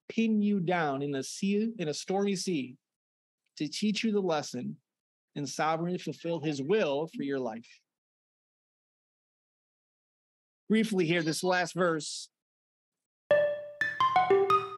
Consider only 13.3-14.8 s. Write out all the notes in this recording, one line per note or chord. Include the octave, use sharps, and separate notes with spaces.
D5
A6
C6
F#5
G4
D#6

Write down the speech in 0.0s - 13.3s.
pin you down in a sea in a stormy sea to teach you the lesson and sovereignly fulfill his will for your life. Briefly here, this last verse.